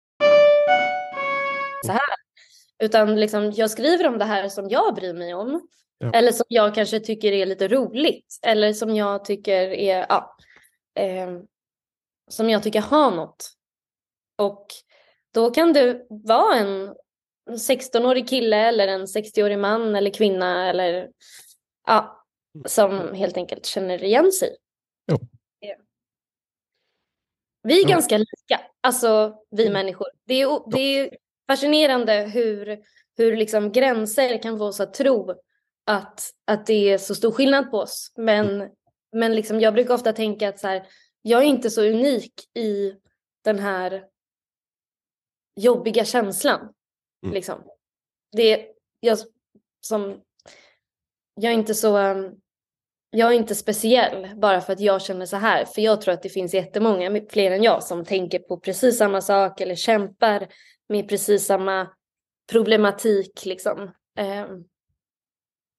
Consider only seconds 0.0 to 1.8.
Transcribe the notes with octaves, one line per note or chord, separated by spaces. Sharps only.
D5
F#5
C#5